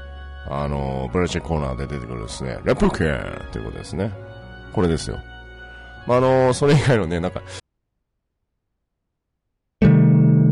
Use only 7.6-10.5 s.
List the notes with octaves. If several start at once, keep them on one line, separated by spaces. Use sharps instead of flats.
C3 D#3 G3 A3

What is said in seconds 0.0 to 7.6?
あの、プラチェコーナーで出てくるですね、レプケンということですね。これですよ。まあ、あの、それ以外のね、なんか、